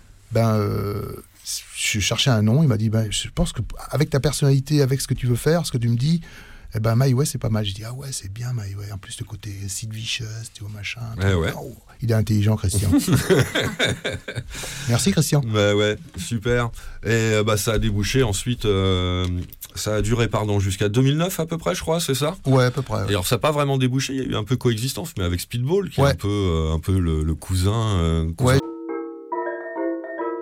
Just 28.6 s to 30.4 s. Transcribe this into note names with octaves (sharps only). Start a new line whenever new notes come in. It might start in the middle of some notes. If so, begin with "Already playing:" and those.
Already playing: E4 A#4
D4 G4 A#4
F4 A#4 E5
E5
D5
E5
E4 G4 C5 E5
E5
F4 A#4 D5